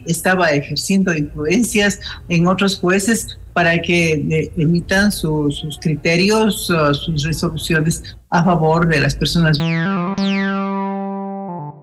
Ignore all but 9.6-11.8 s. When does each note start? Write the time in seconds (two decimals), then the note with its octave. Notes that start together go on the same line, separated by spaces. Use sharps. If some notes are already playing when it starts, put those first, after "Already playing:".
Already playing: E3
9.85 G3
9.97 F3
10.07 G3
10.18 G3
11.48 F3
11.59 D3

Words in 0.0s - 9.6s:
estaba ejerciendo influencias en otros jueces para que eh, emitan sus criterios, uh, sus resoluciones a favor de las personas